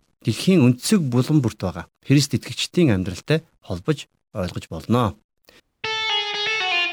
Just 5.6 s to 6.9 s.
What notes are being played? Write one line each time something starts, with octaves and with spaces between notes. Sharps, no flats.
A4
G#4
G#4
A4
F#4
F4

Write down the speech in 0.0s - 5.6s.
дэлхийн өнцөг булан бүрт байгаа Христ итгэгчдийн амьдралтай холбож ойлгож болно.